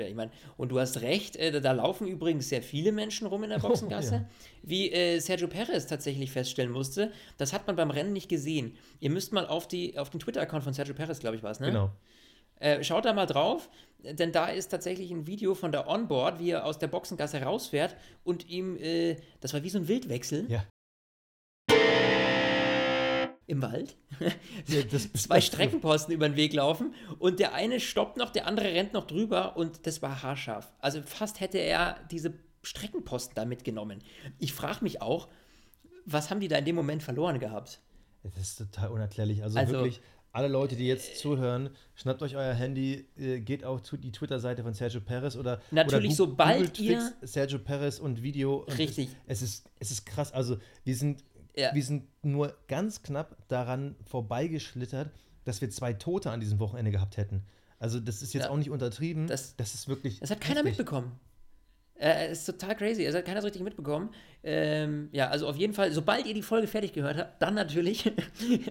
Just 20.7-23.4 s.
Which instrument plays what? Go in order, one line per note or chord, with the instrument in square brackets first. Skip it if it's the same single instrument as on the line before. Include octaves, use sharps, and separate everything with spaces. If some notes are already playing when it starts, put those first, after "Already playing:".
[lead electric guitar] C4 E4 [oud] D4 A4 A#4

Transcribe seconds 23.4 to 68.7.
im Wald. Ja, Zwei Streckenposten über den Weg laufen und der eine stoppt noch, der andere rennt noch drüber und das war haarscharf. Also fast hätte er diese Streckenposten da mitgenommen. Ich frage mich auch, was haben die da in dem Moment verloren gehabt? Das ist total unerklärlich. Also, Also- wirklich, alle Leute, die jetzt zuhören, schnappt euch euer Handy, äh, geht auf zu die Twitter-Seite von Sergio Perez oder Natürlich, oder sobald ihr- Sergio Perez und Video. Und Richtig. Es, es, ist, es ist krass. Also wir sind, Ja. wir sind nur ganz knapp daran vorbeigeschlittert, dass wir zwei Tote an diesem Wochenende gehabt hätten. Also das ist jetzt Ja. auch nicht untertrieben. Das- das ist wirklich. Das hat keiner heftig. mitbekommen. Äh, ist total crazy. Es hat keiner so richtig mitbekommen. Ähm, ja, also auf jeden Fall, sobald ihr die Folge fertig gehört habt, dann natürlich